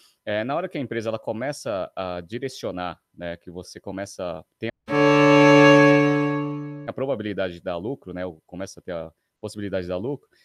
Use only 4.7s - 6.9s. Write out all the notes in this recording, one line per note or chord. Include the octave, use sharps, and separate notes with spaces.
D3 C#5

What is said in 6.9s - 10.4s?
a probabilidade de dar lucro, né, começa a ter a possibilidade de dar lucro,